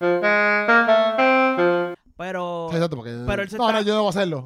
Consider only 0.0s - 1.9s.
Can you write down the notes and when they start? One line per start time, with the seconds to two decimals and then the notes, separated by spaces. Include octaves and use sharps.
0.02 F3
0.22 G#3
0.68 A#3
0.88 A3
1.18 C4
1.58 F3